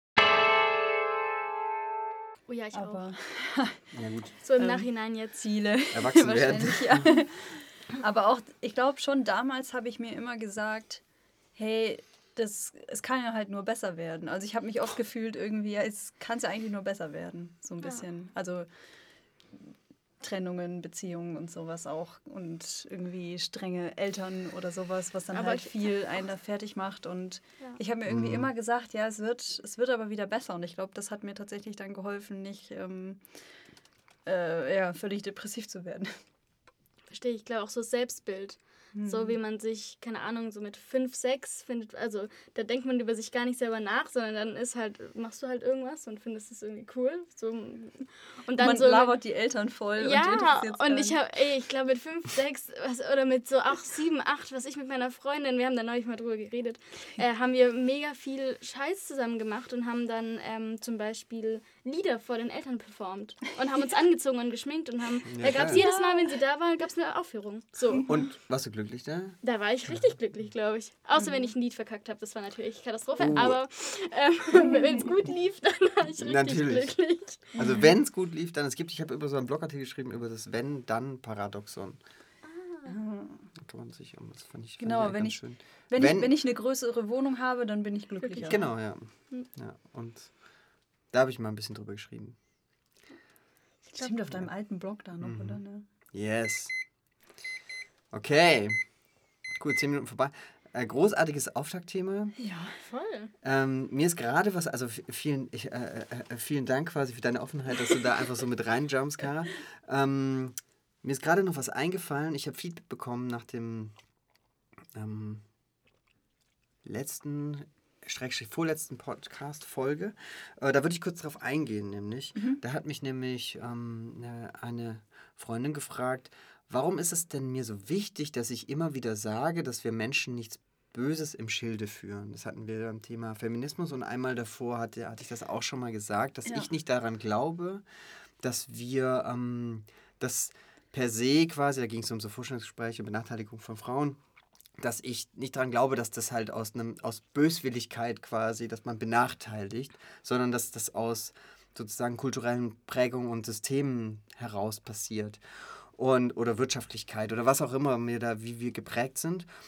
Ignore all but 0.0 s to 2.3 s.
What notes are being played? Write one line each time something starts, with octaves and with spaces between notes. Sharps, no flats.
G#4 A4 C5 D5 E5